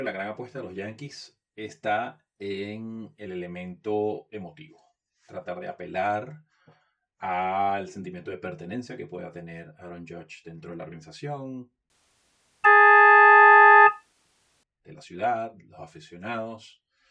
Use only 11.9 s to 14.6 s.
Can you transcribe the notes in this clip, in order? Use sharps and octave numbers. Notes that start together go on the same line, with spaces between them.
G#4 A5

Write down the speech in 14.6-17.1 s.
de la ciudad, los aficionados.